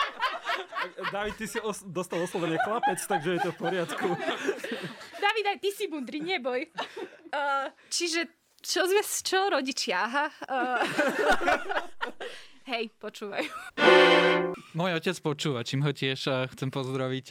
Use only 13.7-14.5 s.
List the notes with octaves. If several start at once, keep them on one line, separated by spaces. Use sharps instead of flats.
F3 D4 F#4 B4 C5 G5